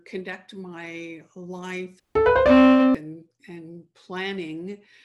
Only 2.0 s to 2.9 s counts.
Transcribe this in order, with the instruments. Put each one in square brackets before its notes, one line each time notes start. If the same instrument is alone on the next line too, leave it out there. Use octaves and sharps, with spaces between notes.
[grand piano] A4
B4
C5
[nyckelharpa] C4 [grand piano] D5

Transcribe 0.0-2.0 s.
conduct my life